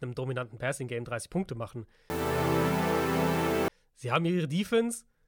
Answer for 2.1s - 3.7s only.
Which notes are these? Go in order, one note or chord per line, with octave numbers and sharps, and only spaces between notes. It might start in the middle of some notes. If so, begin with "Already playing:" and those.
Already playing: E2 C3 E3 G3 A4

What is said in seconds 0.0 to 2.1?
einem dominanten Passing-Game 30 Punkte machen.